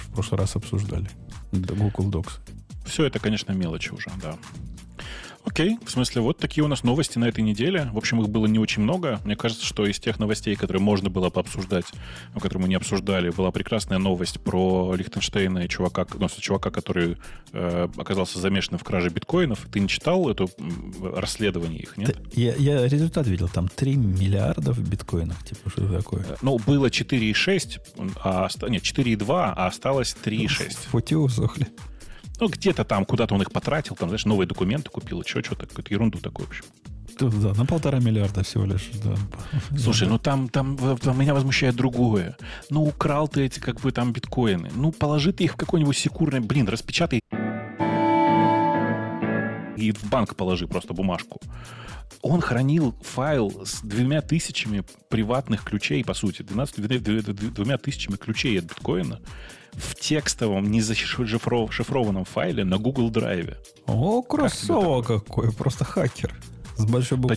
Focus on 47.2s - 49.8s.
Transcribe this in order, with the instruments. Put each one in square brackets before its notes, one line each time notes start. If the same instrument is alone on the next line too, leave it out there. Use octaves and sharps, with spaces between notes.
[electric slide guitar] A2 F#3 B3 D4
[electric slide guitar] A2 E3 G3 A#3 C#4 [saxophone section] D4 E4
[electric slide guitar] A2 E3 G3 A#3 C#4
A2 E3 G3 A#3 C#4
A2 E3 G3 A#3 C#4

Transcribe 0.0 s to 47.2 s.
в прошлый раз обсуждали. Google Docs. Все это, конечно, мелочи уже, да. Окей, в смысле, вот такие у нас новости на этой неделе. В общем, их было не очень много. Мне кажется, что из тех новостей, которые можно было пообсуждать, но которые мы не обсуждали, была прекрасная новость про Лихтенштейна и чувака, ну, чувака, который э, оказался замешан в краже биткоинов. Ты не читал это расследование их, нет? Я, я результат видел, там 3 миллиарда в биткоинах, типа, что такое? Э, ну, было 4,6, а, нет, 4,2, а осталось 3,6. Фути усохли. Ну, где-то там, куда-то он их потратил, там, знаешь, новые документы купил, что, что-то, какую-то ерунду такую, в общем. Да, на полтора миллиарда всего лишь. Да. Слушай, ну там, там, там меня возмущает другое. Ну, украл ты эти, как бы, там, биткоины. Ну, положи ты их в какой-нибудь секурный... Блин, распечатай